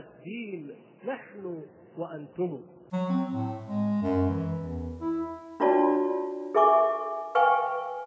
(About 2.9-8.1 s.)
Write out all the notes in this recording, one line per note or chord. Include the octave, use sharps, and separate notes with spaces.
F#3
C4
A2
G#3
F#2
E3
E2
E4
D4 F4 F#4 C#5 D5 A5
G#4 A4 E5 G#5 C#6 D6
B4 F5 G5 G#5 C#6